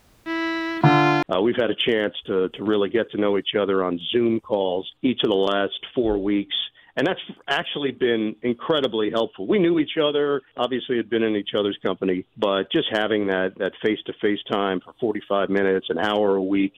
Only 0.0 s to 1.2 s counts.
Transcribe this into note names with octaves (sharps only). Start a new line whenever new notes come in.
E4
D3 F4